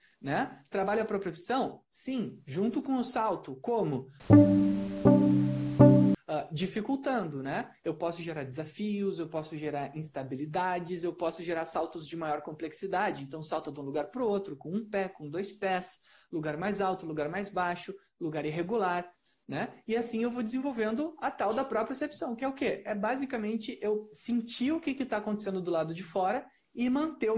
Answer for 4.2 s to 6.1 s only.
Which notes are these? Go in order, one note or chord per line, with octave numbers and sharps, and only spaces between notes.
A2 G3 D4
C3 G3 D4
C3 G3 D4